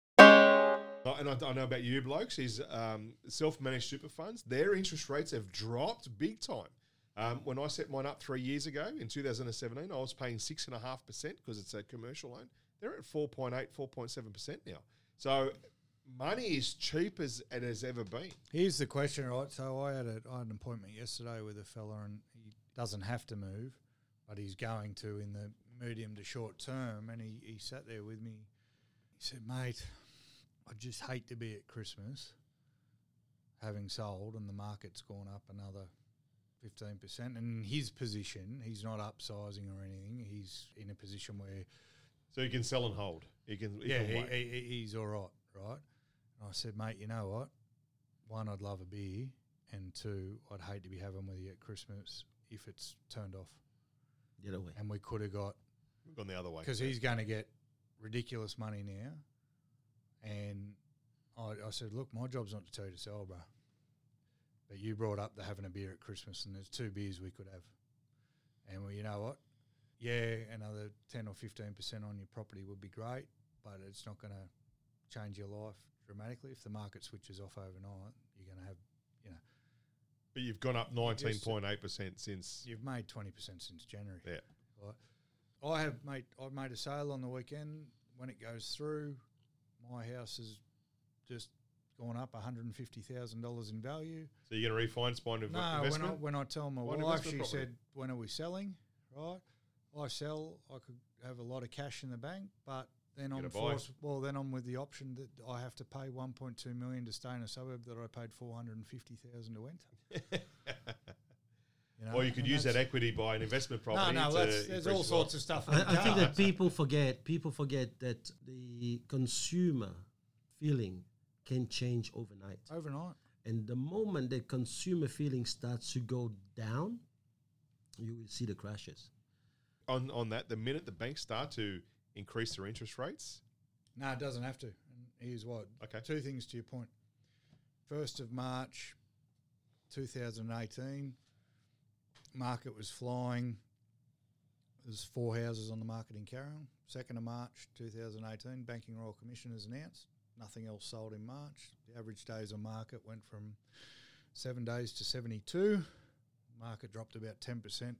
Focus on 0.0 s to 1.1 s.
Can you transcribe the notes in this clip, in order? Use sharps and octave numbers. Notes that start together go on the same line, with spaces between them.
G#3 C#4 G4 C#5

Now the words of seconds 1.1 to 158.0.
and I, I know about you blokes, is um, self-managed super funds. Their interest rates have dropped big time. Um, when I set mine up three years ago in 2017, I was paying six and a half percent because it's a commercial loan. They're at 4.8, 4.7 percent now. So money is cheap as it has ever been. Here's the question, right? So I had, a, I had an appointment yesterday with a fella, and he doesn't have to move, but he's going to in the medium to short term. And he, he sat there with me. He said, "Mate, I just hate to be at Christmas, having sold, and the market's gone up another." 15% and in his position he's not upsizing or anything he's in a position where So he can sell and hold. You can, you yeah, can he, he- he's all right, right? And I said, mate, you know what? One, I'd love a beer, and two, I'd hate to be having with you at Christmas if it's turned off. Get away. And we could have got We've gone the other way. because he's going to get ridiculous money now. And I, I said, look, my job's not to tell you to sell, bro. But you brought up the having a beer at Christmas, and there's two beers we could have. And well, you know what? Yeah, another ten or fifteen percent on your property would be great, but it's not going to change your life dramatically. If the market switches off overnight, you're going to have, you know, But you've gone up 19.8% since. you've made twenty percent since January. Yeah. Right. I have made I've made a sale on the weekend. When it goes through, my house has just gone up one hundred and fifty thousand dollars in value. So you're going to refinance bond inv- No, when I investment? when I tell my wife, she property. said, "When are we selling?" Right. I sell. I could have a lot of cash in the bank, but then Get I'm forced. Well, then I'm with the option that I have to pay 1.2 million to stay in a suburb that I paid 450,000 to enter. You know, or you could and use that equity buy an investment property. no, to that's, there's all increase sorts of stuff. I, I think that people forget. People forget that the consumer feeling can change overnight. overnight. And the moment the consumer feeling starts to go down, you will see the crashes. on on that, the minute the banks start to increase their interest rates, No, it doesn't have to. And here's what. Okay. Two things to your point. First of March, 2018, market was flying. There's four houses on the market in Kariong. Second of March, 2018, Banking Royal Commission has announced nothing else sold in March. The average days on market went from seven days to 72. Market dropped about 10%